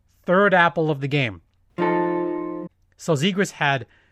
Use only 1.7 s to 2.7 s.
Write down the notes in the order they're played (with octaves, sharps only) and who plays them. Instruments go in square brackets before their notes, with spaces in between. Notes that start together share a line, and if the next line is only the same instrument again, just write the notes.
[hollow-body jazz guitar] F3 D#4 A4